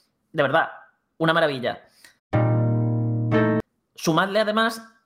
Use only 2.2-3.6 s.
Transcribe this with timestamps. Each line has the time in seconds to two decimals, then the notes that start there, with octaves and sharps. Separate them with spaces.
2.33 A#2 G3 C4 D#4
3.31 A3 D#4 E4 A4 G6 A#6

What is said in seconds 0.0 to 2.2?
De verdad, una maravilla.